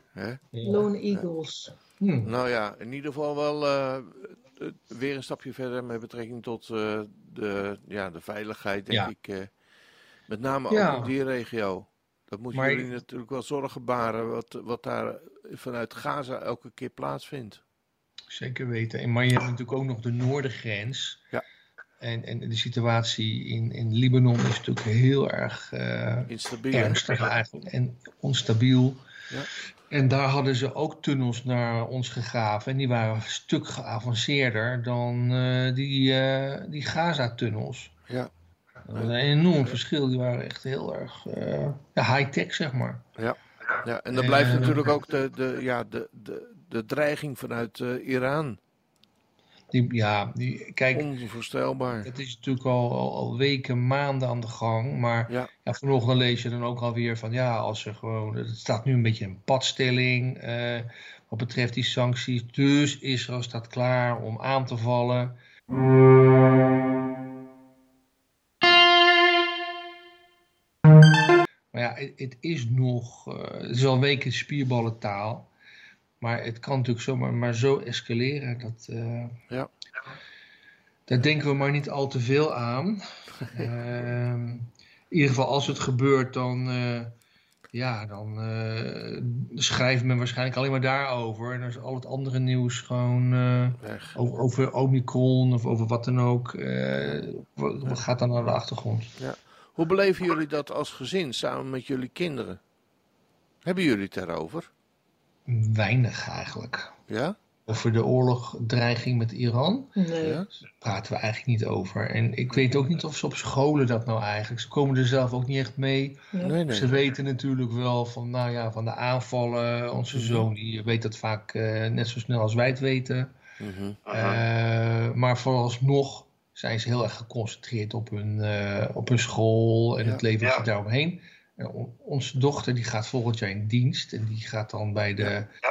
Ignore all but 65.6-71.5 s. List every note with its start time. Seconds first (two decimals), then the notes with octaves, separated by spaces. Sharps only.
65.73 C3
68.63 F4
70.84 D#3
71.02 G6
71.14 A5
71.29 F4